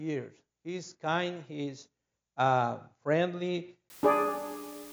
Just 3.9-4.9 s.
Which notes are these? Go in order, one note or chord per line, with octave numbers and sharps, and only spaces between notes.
D4 G#4 D5